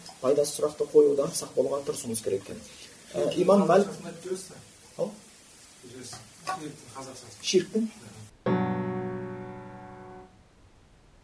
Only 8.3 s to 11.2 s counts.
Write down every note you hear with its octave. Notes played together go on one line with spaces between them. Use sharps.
G2 B2 F#3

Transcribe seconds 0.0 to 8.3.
пайдасыз сұрақты қоюдан сақ болуға тырысуымыз керек екен имам мәлік ширктің